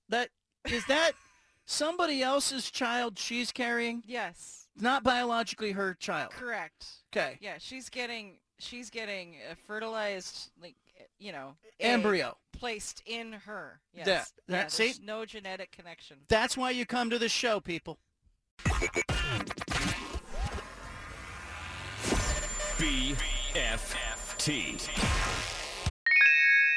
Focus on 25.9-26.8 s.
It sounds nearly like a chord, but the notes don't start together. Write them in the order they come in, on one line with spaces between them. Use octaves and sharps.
A#6 C#7 D#7 G#6 E7